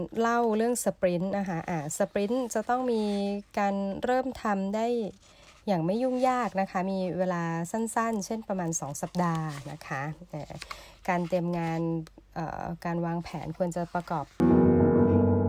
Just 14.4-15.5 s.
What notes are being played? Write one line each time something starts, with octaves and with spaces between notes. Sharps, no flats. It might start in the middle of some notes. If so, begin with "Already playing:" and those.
Already playing: E2 F#3
F#1
F#1
F#1
G1
G1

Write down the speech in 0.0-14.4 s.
เล่าเรื่องสปรินต์นะคะอะสปรินต์จะต้องมีการเริ่มทำได้ อย่างไม่ยุ่งยากนะคะ มีเวลาสั้นๆ เช่นประมาณ 2 สัปดาห์นะคะ การเตรียมงานการวางแผนควรจะประกอบ